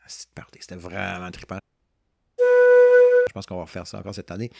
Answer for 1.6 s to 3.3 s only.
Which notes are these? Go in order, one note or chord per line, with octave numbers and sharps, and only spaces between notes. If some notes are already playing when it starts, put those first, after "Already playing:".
B4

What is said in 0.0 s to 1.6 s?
C'était vraiment trippant.